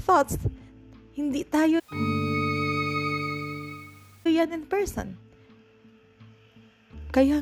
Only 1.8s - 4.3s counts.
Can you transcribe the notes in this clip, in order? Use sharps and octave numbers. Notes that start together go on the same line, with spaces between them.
G2 D3 A3 A#3 D#6 C#7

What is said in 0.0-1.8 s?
thoughts, hindi tayo